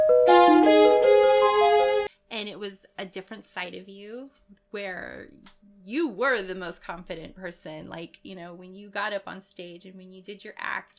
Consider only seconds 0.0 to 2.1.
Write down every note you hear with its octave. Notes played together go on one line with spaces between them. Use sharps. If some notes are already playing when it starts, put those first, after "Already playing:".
Already playing: D#5
B4
F4 G#5
D#4
G#4 D#5
B4
G#4 C5
C5
C6
F5
C5